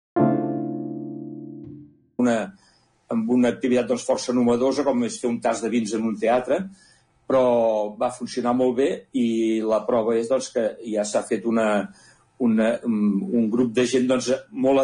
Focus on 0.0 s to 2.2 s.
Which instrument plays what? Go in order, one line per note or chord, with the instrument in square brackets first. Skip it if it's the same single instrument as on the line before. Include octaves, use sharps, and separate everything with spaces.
[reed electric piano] C#3 A3 C4 D4 E4 F4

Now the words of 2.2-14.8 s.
una, amb una activitat doncs, força novedosa com és fer un tas de vins en un teatre, però va funcionar molt bé i la prova és doncs, que ja s'ha fet una, una, un grup de gent doncs, molt